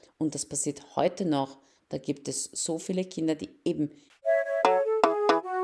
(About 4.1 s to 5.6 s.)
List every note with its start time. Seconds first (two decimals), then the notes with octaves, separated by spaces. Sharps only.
4.25 C#5 E5
4.44 C#5 E5
4.64 F#3 A4 C#5
4.84 A4
5.03 E3 G#4
5.29 E3
5.43 F#4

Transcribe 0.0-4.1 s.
Und das passiert heute noch. Da gibt es so viele Kinder, die eben